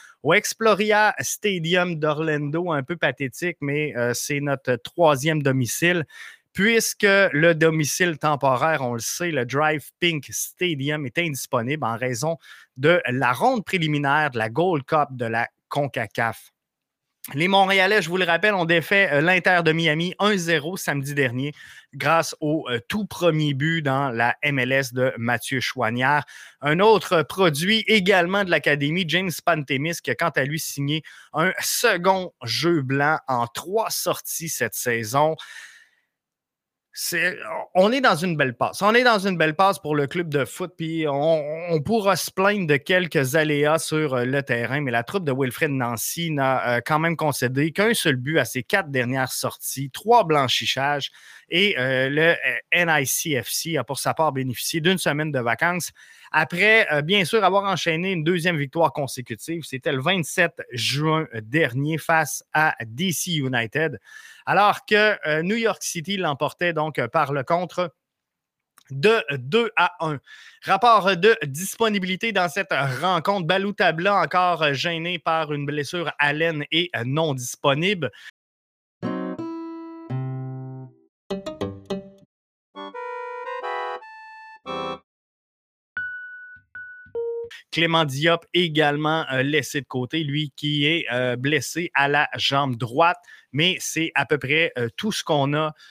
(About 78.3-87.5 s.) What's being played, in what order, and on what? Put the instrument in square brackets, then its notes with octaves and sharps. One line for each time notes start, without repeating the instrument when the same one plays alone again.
[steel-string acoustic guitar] F#3 C4 D#4
E4
C3
[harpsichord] G3
D#4
G2
G3
[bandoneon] G3 D4 C#6
A#4 B4
B4 C5 A#5
F#4 G#4 B4 E5 G5 B5
A5
E2 G3 C4 C#6 D6 E6
[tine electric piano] F#6
F#6
A#4